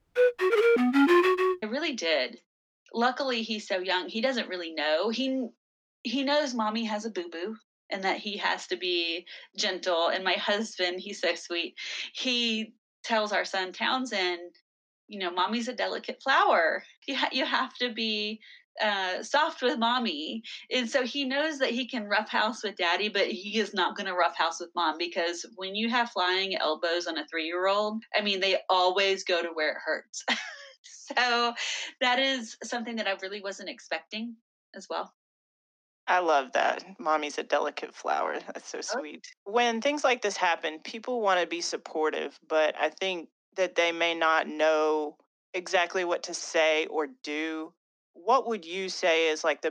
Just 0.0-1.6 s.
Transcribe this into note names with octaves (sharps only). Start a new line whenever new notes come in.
B4
F#4
A#4
G#4
A#4
B3
C#4
F4
F#4
F#4